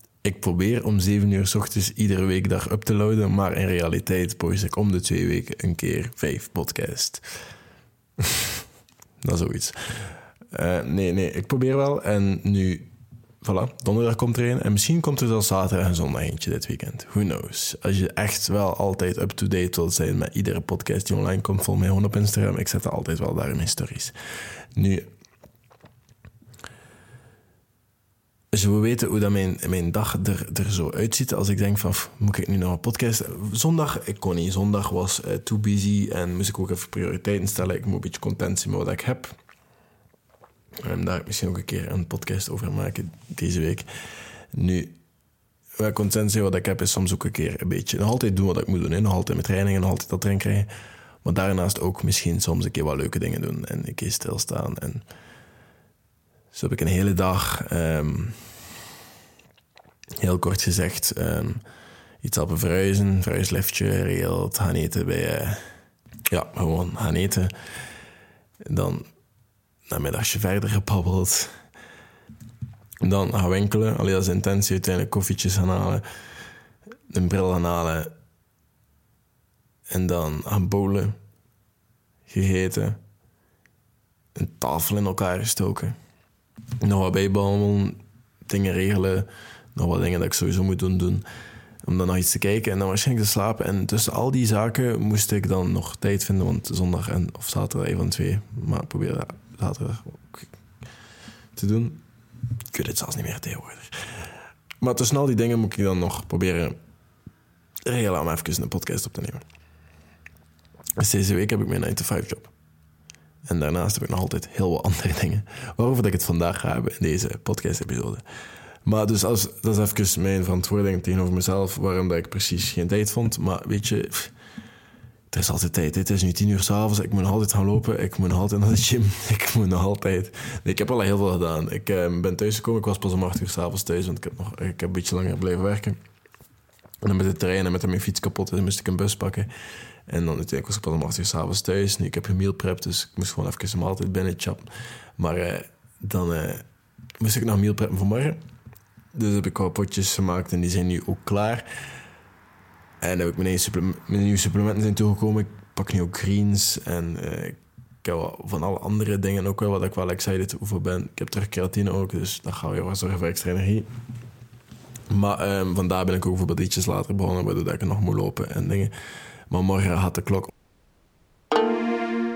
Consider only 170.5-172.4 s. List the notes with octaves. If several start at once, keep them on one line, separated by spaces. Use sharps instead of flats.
D#3 A3 A#3 F4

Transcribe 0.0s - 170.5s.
Ik probeer om 7 uur s ochtends iedere weekdag up te loaden, maar in realiteit post ik om de twee weken een keer vijf podcast. dat is zoiets. Uh, nee, nee, ik probeer wel. En nu, voilà, donderdag komt er een. En misschien komt er zelfs zaterdag en zondag eentje dit weekend. Who knows? Als je echt wel altijd up-to-date wilt zijn met iedere podcast die online komt, volg mij gewoon op Instagram. Ik zet er altijd wel daar in mijn stories. Nu, je wil weten hoe dat mijn, mijn dag er, er zo uitziet, als ik denk van, moet ik nu nog een podcast? Zondag, ik kon niet. Zondag was uh, too busy en moest ik ook even prioriteiten stellen. Ik moet een beetje content zien met wat ik heb. Um, daar ik misschien ook een keer een podcast over maken deze week. Nu, content zijn wat ik heb, is soms ook een keer een beetje... Nog altijd doen wat ik moet doen. Hè. Nog altijd met trainingen, nog altijd dat erin krijgen. Maar daarnaast ook misschien soms een keer wat leuke dingen doen. En een keer stilstaan. En zo heb ik een hele dag... Um, heel kort gezegd... Um, iets helpen verhuizen. Verhuisliftje geregeld. Gaan eten bij... Uh, ja, gewoon gaan eten. En dan namiddagje verder gebabbeld. Dan gaan winkelen. Alleen als intentie uiteindelijk koffietjes gaan halen. Een bril gaan halen. En dan gaan bowlen. Gegeten. Een tafel in elkaar gestoken. Nog wat bijbabbelen. Dingen regelen. Nog wat dingen dat ik sowieso moet doen. doen om dan nog iets te kijken en dan waarschijnlijk te slapen. En tussen al die zaken moest ik dan nog tijd vinden, want zondag en, of zaterdag, een van twee. Maar probeer dat ook te doen. Ik weet het zelfs niet meer tegenwoordig. Maar tussen al die dingen moet ik dan nog proberen regelen om even een podcast op te nemen. Dus deze week heb ik mijn 9-to-5 job. En daarnaast heb ik nog altijd heel wat andere dingen. Waarover ik het vandaag ga hebben in deze podcast-episode. Maar dus als, dat is even mijn verantwoording tegenover mezelf, waarom dat ik precies geen tijd vond. Maar weet je, er is altijd tijd. Het is nu tien uur s'avonds, ik moet nog altijd gaan lopen, ik moet nog altijd naar de gym, ik moet nog altijd... Nee, ik heb al heel veel gedaan. Ik uh, ben thuisgekomen, ik was pas om acht uur s'avonds thuis, want ik heb, nog, ik heb een beetje langer blijven werken. En dan met de trein en met mijn fiets kapot, dan moest ik een bus pakken. En dan uiteindelijk was ik pas om acht uur s'avonds thuis. Nu, ik heb een meal prep, dus ik moest gewoon even een maaltijd binnen chappen. Maar uh, dan uh, moest ik nog meal preppen voor morgen. Dus heb ik wat potjes gemaakt en die zijn nu ook klaar. En heb ik mijn, nieuwe supplementen zijn toegekomen. Ik pak nu ook greens en uh, ik heb van alle andere dingen ook wel wat ik wel excited over ben. Ik heb terug keratine ook, dus dat gaat weer wat zorgen voor extra energie. Maar um, vandaar ben ik ook bijvoorbeeld ietsjes later begonnen, waardoor ik nog moet lopen en dingen. Maar morgen had de klok,